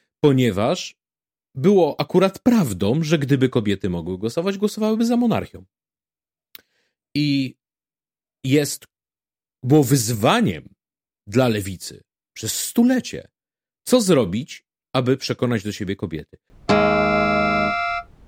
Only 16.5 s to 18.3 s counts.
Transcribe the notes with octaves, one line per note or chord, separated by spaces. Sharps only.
D#2 G#3 F5 D6 E6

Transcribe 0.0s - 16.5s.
ponieważ było akurat prawdą, że gdyby kobiety mogły głosować, głosowałyby za monarchią. I jest, było wyzwaniem dla lewicy przez stulecie. Co zrobić, aby przekonać do siebie kobiety?